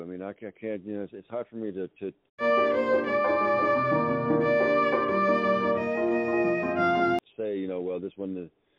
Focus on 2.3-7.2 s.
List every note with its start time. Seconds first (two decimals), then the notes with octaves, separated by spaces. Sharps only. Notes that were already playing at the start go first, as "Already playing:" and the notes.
2.40 A#3 D5
2.57 D4 G4
2.74 A#3 C5
2.91 D4 G4
3.07 G#3 D5
3.24 D#4 G#4 C5
3.41 G#3
3.59 D#4 G#4 C5
3.75 C3
3.91 D#3 A#3
4.09 C3
4.25 D#3 A#3
4.42 A#3 D5
4.60 D4 G4 C5
4.77 A#3
4.92 D4 G4 C5
5.09 G3 D5
5.27 A#3 D#4
5.43 G3
5.60 A#3 D#4
5.77 A#3 D#5
5.95 F4 G#4
6.11 A#3 D#5
6.28 F4 G#4
6.44 F3
6.62 G#3 C4 F4
6.78 F3 F5
6.95 G#3 C4 F4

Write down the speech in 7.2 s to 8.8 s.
say you know well this one is